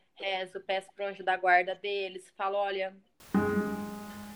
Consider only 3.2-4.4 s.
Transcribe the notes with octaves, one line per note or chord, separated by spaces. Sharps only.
G#3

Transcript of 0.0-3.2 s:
Rezo, peço para o anjo da guarda deles, falo, olha,